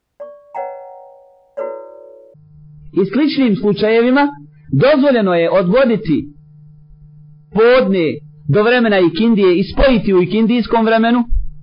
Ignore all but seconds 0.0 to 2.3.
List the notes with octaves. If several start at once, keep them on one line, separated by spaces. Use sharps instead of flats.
D5 C#6
B4 C#5 D#5 F#5 G5 A#5
E4 F#4 A4 B4 C#5 D5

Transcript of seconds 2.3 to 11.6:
I sličnim slučajevima dozvoljeno je odgoditi podne do vremena ikindije i spojiti u ikindijskom vremenu